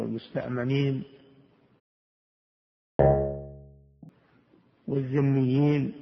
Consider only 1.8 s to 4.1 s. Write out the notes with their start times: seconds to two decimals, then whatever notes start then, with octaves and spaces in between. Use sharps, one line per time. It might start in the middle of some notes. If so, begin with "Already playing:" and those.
2.99 C#2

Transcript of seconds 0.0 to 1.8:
والمستأمنين